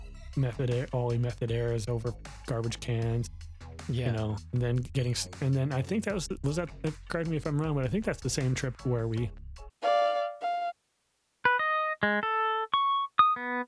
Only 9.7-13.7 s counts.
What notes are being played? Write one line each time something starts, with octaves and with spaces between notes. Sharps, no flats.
D5 F5
F5
B4
D#5
G#3
A4
C#6
D#6
B3